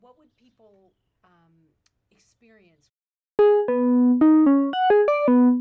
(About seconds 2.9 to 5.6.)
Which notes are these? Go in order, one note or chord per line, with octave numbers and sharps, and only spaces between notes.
G#4
B3
D#4
C#4
F#5
G#4
D5
B3